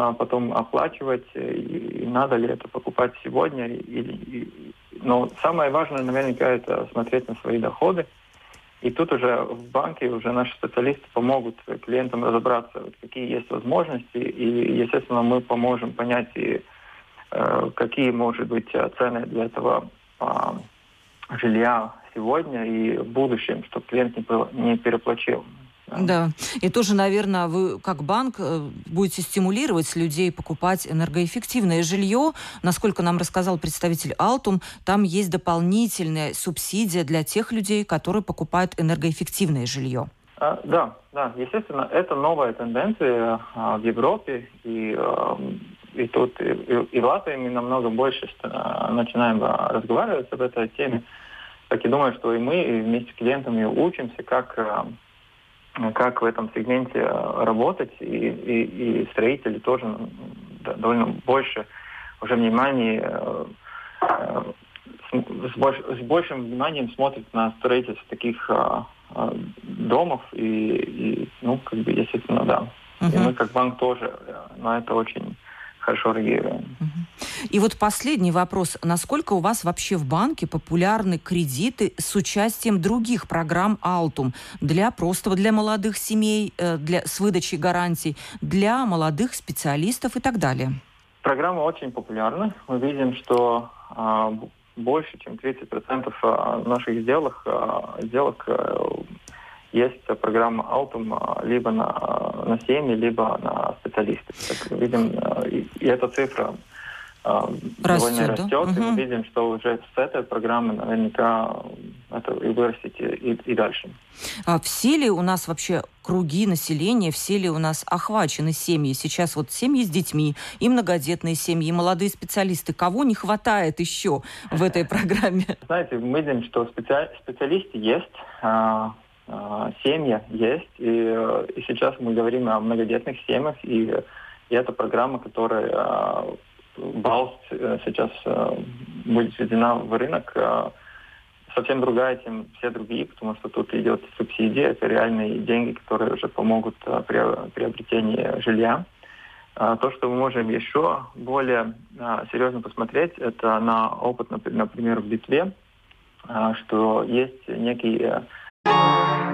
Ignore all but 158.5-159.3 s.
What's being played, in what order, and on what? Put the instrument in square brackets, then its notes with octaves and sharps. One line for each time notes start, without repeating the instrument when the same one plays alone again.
[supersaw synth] D3 F3 [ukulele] G#4 [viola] A#5 C#6